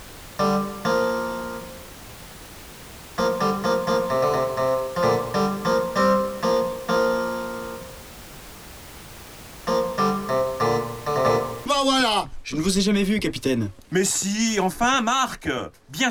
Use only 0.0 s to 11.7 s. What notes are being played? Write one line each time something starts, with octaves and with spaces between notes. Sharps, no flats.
D3 G3
F3 A#3
F3 A#3
D3 G3
F3 A#3
F3 A#3
C3
D3
C3
C3
F3
A#2 D3
D3 G3
F3 A#3
G3 C4
F3 A#3
F3 A#3
F3 A#3
D3 G3
C3
A#2 D3
D3
C3
A#2 D3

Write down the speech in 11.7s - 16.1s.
bah voilà Je ne vous ai jamais vu, capitaine. Mais si, enfin, Marc Bien